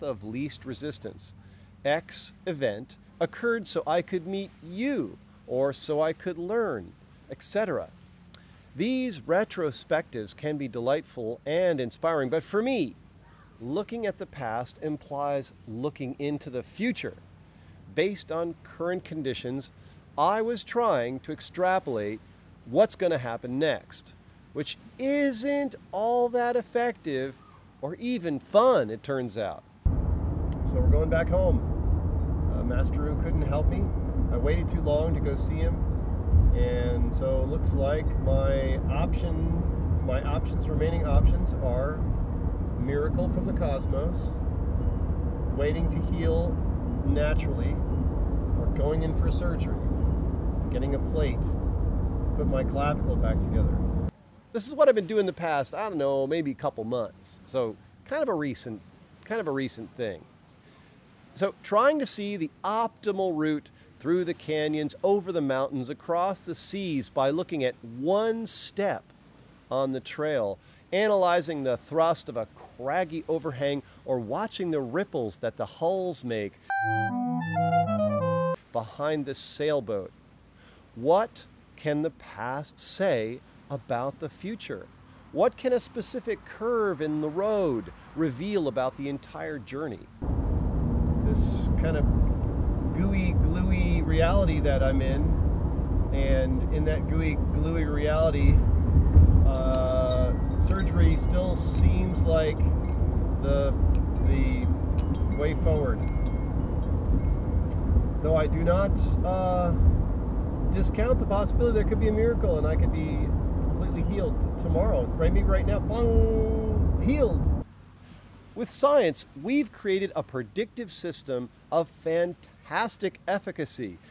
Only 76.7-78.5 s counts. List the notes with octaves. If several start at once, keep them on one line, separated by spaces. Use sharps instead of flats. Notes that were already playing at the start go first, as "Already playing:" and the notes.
Already playing: G5
A2
G3
B3
E3
G#2 A5
E3 F5
G#2 F5
G#3 E5
G#2 D#5
D5
E3 C5